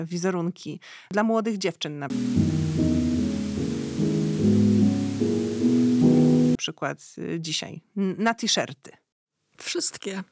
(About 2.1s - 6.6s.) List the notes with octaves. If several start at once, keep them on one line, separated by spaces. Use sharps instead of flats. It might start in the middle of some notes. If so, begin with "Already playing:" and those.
Already playing: B2 G#3 C#4
F#2 D#3 A#3 E4
E2 C#3 E3 A#3 D#4
C#3 G#3 C#4
C#3 E3 A#3
D#3 G#3 C#4 E4 G#4
G#2 F#3 B3 F#4
C#3 F#3 C#4 F#4
A#2 A#3 E4 G#4
B2 A#3 E4 G#4
D#3 F#3 B3 E4 G#4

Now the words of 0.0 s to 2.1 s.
wizerunki dla młodych dziewczyn na